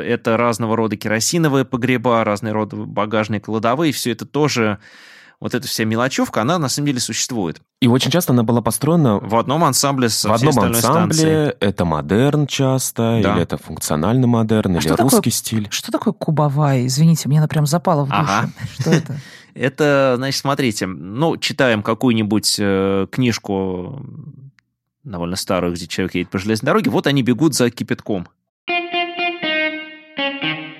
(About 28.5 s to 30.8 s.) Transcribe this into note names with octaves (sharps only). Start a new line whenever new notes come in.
F4
F4
F4
D#4
C#4
D#3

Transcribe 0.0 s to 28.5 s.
Это разного рода керосиновые погреба, разные рода багажные кладовые, все это тоже вот эта вся мелочевка, она на самом деле существует. И очень часто она была построена... В одном ансамбле с В одном ансамбле, станцией. это модерн часто, да. или это функциональный модерн, а или русский такое, стиль. Что такое кубовая? Извините, мне она прям запала в душу. Ага. Что это? Это, значит, смотрите, ну, читаем какую-нибудь э, книжку довольно старую, где человек едет по железной дороге, вот они бегут за кипятком.